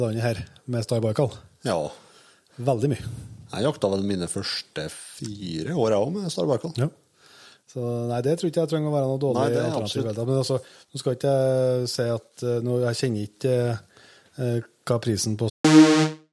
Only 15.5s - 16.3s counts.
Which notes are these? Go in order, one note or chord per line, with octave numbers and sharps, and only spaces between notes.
D#3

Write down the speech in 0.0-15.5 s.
landet her med Star Baikal. Ja. Veldig mye. Jeg jakta vel mine første fire år, jeg òg, med Star Barkal. Ja. Så nei, det tror ikke jeg trenger å være noe dårlig Nei, det er alternativ. Men altså, nå skal ikke jeg si at eh, nå, Jeg kjenner ikke eh, hva prisen på